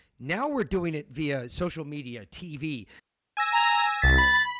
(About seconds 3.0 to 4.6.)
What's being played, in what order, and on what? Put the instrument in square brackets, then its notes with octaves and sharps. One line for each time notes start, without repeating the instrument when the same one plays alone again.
[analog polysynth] G#5 E6 A#6
[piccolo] A#5
[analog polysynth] C2 B6 [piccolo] A6
[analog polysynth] B5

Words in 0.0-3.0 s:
Now we're doing it via social media, TV.